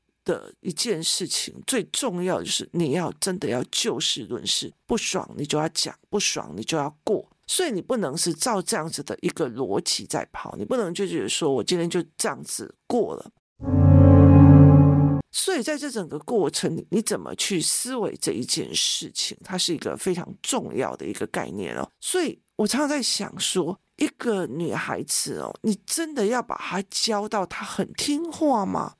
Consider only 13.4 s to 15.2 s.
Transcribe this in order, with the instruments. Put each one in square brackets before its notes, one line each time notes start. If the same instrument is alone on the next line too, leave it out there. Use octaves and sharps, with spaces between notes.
[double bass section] F#1 D3 C4 C#4